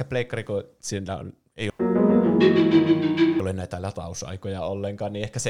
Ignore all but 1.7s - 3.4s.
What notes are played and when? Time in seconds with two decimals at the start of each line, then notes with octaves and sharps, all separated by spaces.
1.79 F#3 A#3
1.95 G#3 B3
2.10 F#3 A#3
2.26 E3 G#3
2.41 F#4
2.56 E4
2.72 D#3 F#3 E4
2.87 E4
3.02 D#4
3.17 E4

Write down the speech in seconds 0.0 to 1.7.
pleikkari, kun siinä on, ei